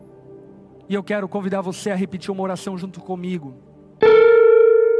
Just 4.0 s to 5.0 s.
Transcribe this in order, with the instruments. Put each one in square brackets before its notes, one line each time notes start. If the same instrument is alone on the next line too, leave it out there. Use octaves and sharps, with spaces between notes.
[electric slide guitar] A4 A#4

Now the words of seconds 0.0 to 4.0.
E eu quero convidar você a repetir uma oração junto comigo,